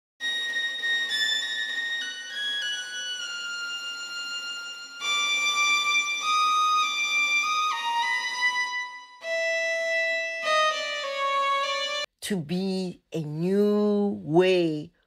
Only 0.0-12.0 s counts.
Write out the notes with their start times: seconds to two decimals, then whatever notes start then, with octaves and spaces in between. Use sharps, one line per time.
0.21 A#6
0.52 A#6
0.81 A#6
1.11 A6
1.41 A#6
1.71 A#6
2.01 F#6
2.32 G#6
2.62 F#6
3.21 F6
5.02 D6
6.22 D#6
6.82 D6
7.43 D#6
7.72 A#5
8.02 B5
9.23 E5
10.43 D#5
10.72 D5
11.03 C#5
11.63 D5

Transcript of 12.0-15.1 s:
to be a new way